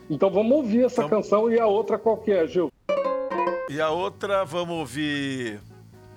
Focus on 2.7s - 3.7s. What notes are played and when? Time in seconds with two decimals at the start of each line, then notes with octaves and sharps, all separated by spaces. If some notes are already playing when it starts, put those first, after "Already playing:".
2.89 D5
2.97 C#5
3.04 C#4 C5
3.30 A#4 C5
3.34 F4 B4
3.47 C5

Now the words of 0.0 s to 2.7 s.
Então vamos ouvir essa então, canção e a outra qual que é, Gil?